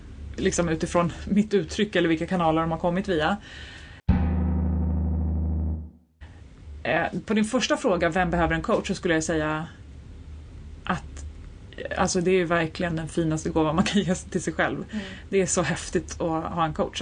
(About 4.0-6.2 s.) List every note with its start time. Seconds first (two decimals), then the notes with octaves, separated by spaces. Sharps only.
4.08 D#2 F#3 A#3 B3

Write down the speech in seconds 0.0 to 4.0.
liksom utifrån mitt uttryck eller vilka kanaler de har kommit via.